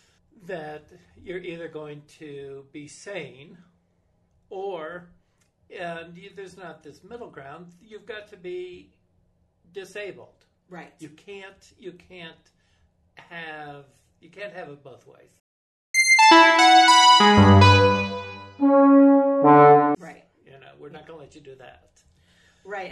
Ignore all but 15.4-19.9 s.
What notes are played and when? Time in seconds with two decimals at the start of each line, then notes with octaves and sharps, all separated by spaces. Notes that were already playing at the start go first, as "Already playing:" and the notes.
15.94 C7
16.19 A5
16.31 E4
16.58 F#5
16.88 B5
17.20 G#3
17.37 G2
17.61 B4
18.62 C#4
19.43 D3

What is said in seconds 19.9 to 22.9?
Right. You know, we're not going to let you do that. Right.